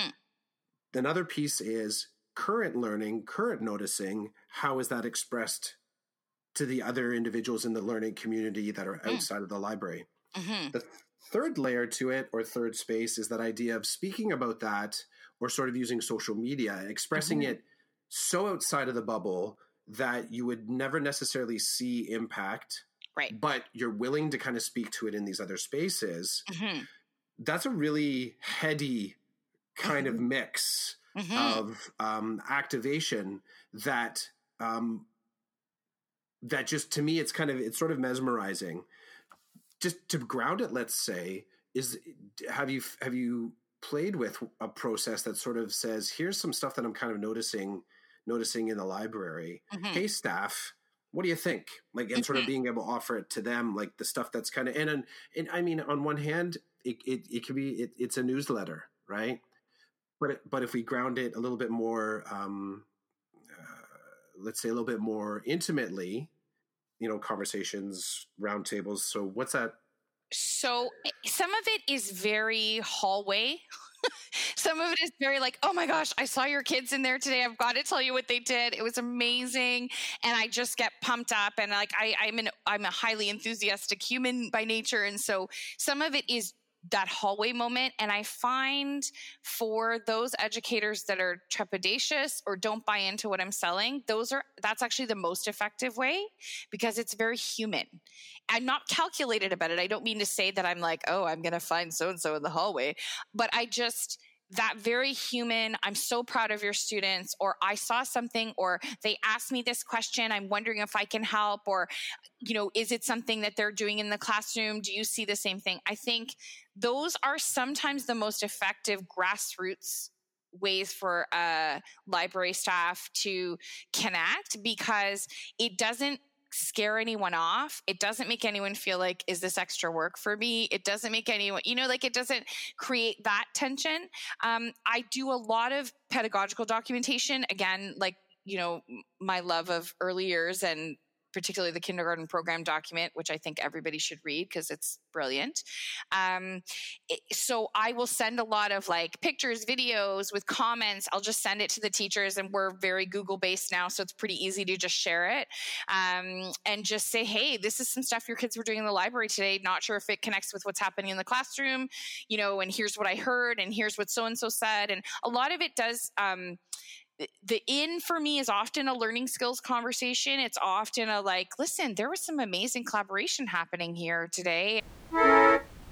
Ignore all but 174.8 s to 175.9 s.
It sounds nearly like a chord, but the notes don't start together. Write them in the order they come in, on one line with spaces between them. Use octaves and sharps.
E4 A4 A#4 C#4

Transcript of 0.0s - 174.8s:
Mm-hmm. Another piece is current learning, current noticing. How is that expressed to the other individuals in the learning community that are mm. outside mm. of the library. Mm-hmm. The third layer to it, or third space, is that idea of speaking about that or sort of using social media, expressing mm-hmm. it so outside of the bubble that you would never necessarily see impact. Right. But you're willing to kind of speak to it in these other spaces. Mm-hmm. That's a really heady kind of mm-hmm. mix mm-hmm. of um, activation that um, that just to me it's kind of it's sort of mesmerizing just to ground it let's say is have you have you played with a process that sort of says here's some stuff that i'm kind of noticing noticing in the library mm-hmm. hey staff what do you think like and sort of mm-hmm. being able to offer it to them like the stuff that's kind of and and, and i mean on one hand it it, it can be it, it's a newsletter right but but if we ground it a little bit more um uh, let's say a little bit more intimately, you know, conversations, roundtables. So what's that? So some of it is very hallway. some of it is very like, oh my gosh, I saw your kids in there today. I've got to tell you what they did. It was amazing, and I just get pumped up. And like, I, I'm an I'm a highly enthusiastic human by nature, and so some of it is that hallway moment. And I find for those educators that are trepidatious or don't buy into what I'm selling, those are, that's actually the most effective way because it's very human. I'm not calculated about it. I don't mean to say that I'm like, oh, I'm going to find so and so in the hallway, but I just, that very human, I'm so proud of your students, or I saw something, or they asked me this question, I'm wondering if I can help, or, you know, is it something that they're doing in the classroom? Do you see the same thing? I think those are sometimes the most effective grassroots ways for uh, library staff to connect because it doesn't scare anyone off. It doesn't make anyone feel like, is this extra work for me? It doesn't make anyone, you know, like it doesn't create that tension. Um, I do a lot of pedagogical documentation. Again, like, you know, my love of early years and particularly the kindergarten program document, which I think everybody should read because it's brilliant. Um, it, so I will send a lot of like pictures, videos with comments. I'll just send it to the teachers, and we're very Google based now, so it's pretty easy to just share it um, and just say, "Hey, this is some stuff your kids were doing in the library today. Not sure if it connects with what's happening in the classroom, you know. And here's what I heard, and here's what so and so said, and a lot of it does." Um, the in for me is often a learning skills conversation. It's often a like, listen, there was some amazing collaboration happening here today.